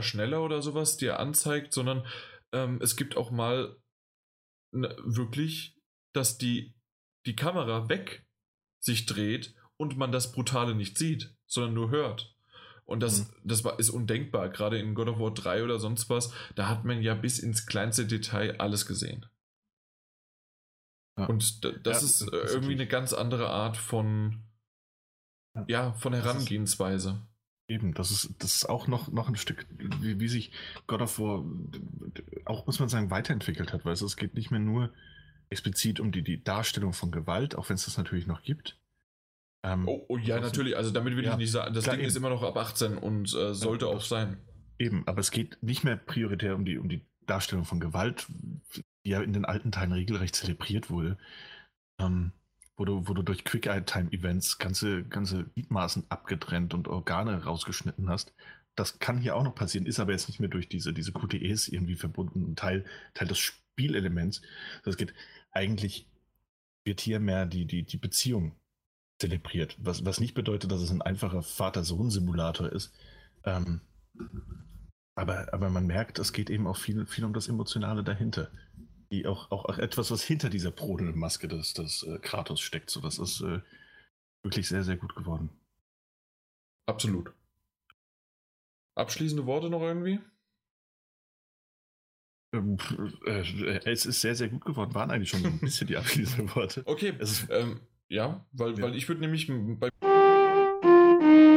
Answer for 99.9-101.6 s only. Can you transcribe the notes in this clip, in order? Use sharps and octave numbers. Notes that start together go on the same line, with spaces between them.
G4
F4
D#4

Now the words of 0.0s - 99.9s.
schneller oder sowas dir anzeigt, sondern ähm, es gibt auch mal ne, wirklich, dass die, die Kamera weg sich dreht und man das Brutale nicht sieht, sondern nur hört. Und das, mhm. das war, ist undenkbar. Gerade in God of War 3 oder sonst was, da hat man ja bis ins kleinste Detail alles gesehen. Ja. Und das ja, ist das irgendwie eine ganz andere Art von, ja, ja von Herangehensweise. Eben, das ist, das ist auch noch, noch ein Stück, wie, wie sich God of War auch, muss man sagen, weiterentwickelt hat, weil es geht nicht mehr nur explizit um die, die Darstellung von Gewalt, auch wenn es das natürlich noch gibt, ähm, oh, oh, ja, natürlich. Also damit will ja, ich nicht sagen, das Ding eben. ist immer noch ab 18 und äh, sollte ja, auch sein. Eben, aber es geht nicht mehr prioritär um die, um die Darstellung von Gewalt, die ja in den alten Teilen regelrecht zelebriert wurde. Ähm, wo du, wo du durch Quick-Time-Events ganze, ganze Gliedmaßen abgetrennt und Organe rausgeschnitten hast. Das kann hier auch noch passieren, ist aber jetzt nicht mehr durch diese, diese QTEs irgendwie verbunden, Teil, Teil des Spielelements. Das geht eigentlich, wird hier mehr die, die, die Beziehung zelebriert. Was, was nicht bedeutet, dass es ein einfacher Vater-Sohn-Simulator ist. Ähm, aber, aber man merkt, es geht eben auch viel, viel um das Emotionale dahinter. Die auch, auch, auch etwas, was hinter dieser Brodelmaske des, des äh, Kratos steckt. So, das ist äh, wirklich sehr, sehr gut geworden. Absolut. Abschließende Worte noch irgendwie? Ähm, äh, es ist sehr, sehr gut geworden. Waren eigentlich schon ein bisschen die abschließenden Worte. Okay. Ähm, ja, weil, ja. weil ich würde nämlich bei